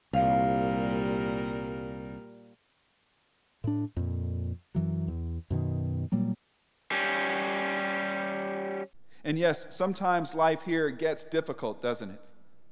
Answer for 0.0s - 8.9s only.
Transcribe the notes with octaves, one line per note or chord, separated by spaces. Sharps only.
C2 A#2 G3 A#4 F5
A2 D4
F2 A#2
F#2 E3 F#3
E2
F#2 B2 D#3
A#2 F#3 G3 A#3
G3 C#4